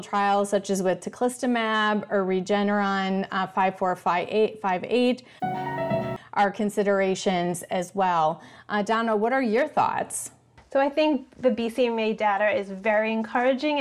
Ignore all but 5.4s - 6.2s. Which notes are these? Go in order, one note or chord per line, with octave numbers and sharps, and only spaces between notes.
C#3 F#3 F#5
A#5
A#5
E5
B2 F#3 E5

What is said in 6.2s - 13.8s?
are considerations as well. Uh, Donna, what are your thoughts? So I think the BCMA data is very encouraging,